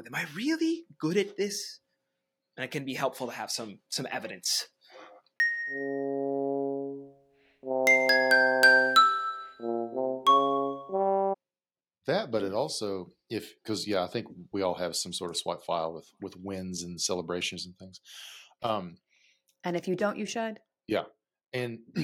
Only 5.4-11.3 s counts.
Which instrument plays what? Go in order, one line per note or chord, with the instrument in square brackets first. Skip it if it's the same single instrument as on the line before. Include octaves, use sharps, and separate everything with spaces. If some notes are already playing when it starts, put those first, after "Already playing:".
Already playing: [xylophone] A#6
[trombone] C#3
C3
[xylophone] C7
G#6
G6
G6
E6
[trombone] A#2
C3
[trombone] C#3 [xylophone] C#6
[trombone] G3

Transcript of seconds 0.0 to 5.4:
with. Am I really good at this? And it can be helpful to have some some evidence.